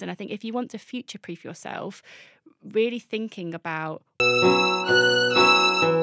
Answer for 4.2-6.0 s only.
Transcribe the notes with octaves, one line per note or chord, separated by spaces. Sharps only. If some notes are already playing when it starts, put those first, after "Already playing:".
Already playing: B2 E6
F#3 C#4 E4
B2 F#6
F#3 C#4 E4 E6
E3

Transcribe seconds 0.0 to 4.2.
And I think if you want to future proof yourself, really thinking about